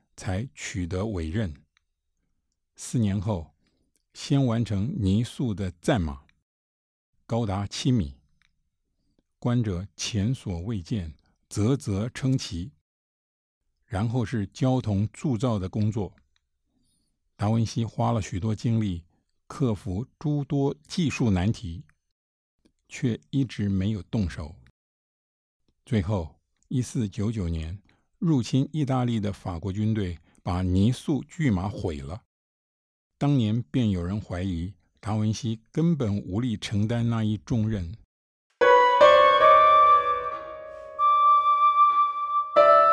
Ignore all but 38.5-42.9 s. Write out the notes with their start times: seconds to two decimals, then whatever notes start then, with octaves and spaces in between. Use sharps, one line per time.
38.61 B4 C#5 B5
39.01 C5 D5 C#6
39.40 C#5 D#5 D6
40.98 D6
42.56 D5 E5 E6